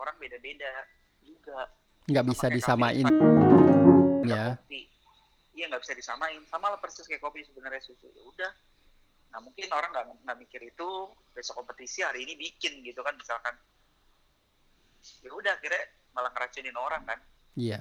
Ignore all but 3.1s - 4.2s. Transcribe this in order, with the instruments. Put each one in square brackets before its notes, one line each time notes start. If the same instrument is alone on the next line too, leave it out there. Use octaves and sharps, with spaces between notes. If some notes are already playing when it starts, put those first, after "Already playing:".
Already playing: [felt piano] D#4
[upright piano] D#3 A#3
[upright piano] G#1 [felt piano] F#4
[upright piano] F#2 C#3 F3 [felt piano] F4
[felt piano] D#4
[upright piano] G#1 [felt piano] C#4
[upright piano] F#2 C#3 F3